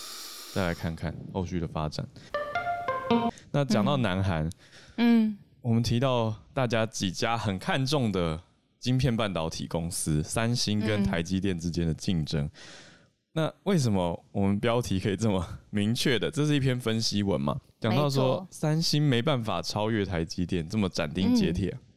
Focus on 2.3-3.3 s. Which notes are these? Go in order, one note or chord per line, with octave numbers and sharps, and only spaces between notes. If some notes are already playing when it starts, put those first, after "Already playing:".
D5
F5
C5
A#3